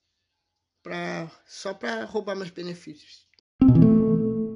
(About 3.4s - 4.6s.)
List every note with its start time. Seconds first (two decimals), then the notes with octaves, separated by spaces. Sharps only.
3.61 C4
3.68 B2
3.75 E3
3.82 A3